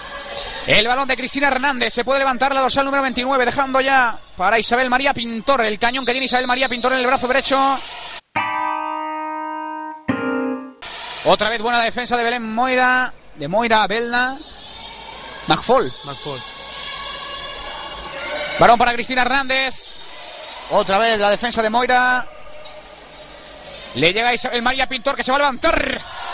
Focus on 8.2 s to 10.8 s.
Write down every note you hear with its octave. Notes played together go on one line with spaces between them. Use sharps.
D#4 G5 A5 B5 D6
C4 D4 G#4 A#4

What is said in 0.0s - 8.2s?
El balón de Cristina Hernández se puede levantar la dorsal número 29, dejando ya para Isabel María Pintor el cañón que tiene Isabel María Pintor en el brazo derecho.